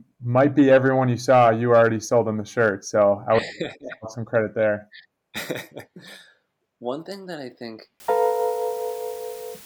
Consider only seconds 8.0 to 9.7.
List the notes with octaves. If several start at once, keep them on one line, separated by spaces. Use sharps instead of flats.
A4 B4 F5 A#5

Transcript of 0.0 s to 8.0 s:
might be everyone you saw, you already sold them the shirt, so I would some credit there. One thing that I think